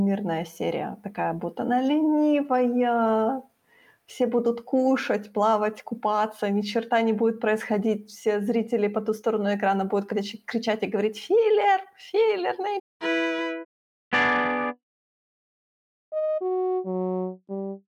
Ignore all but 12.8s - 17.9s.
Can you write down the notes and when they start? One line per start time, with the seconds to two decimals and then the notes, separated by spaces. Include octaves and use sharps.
13.02 E4 B4
14.13 B3 D4 G#4 D5
16.12 D#5
16.41 F#4
16.85 F#3
17.49 G3